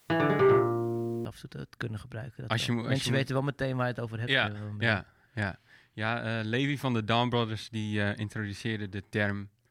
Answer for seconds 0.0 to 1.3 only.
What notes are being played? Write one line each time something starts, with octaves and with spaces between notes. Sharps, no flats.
E3
D3
G#3
C3
A#2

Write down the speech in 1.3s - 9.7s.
af en toe te, kunnen gebruiken. Dat Als je als mensen je weten wel meteen waar je het over hebt. Ja, eh. Ja, ja. Ja, eh, Levi van de Dawn Brothers die eh, introduceerde de term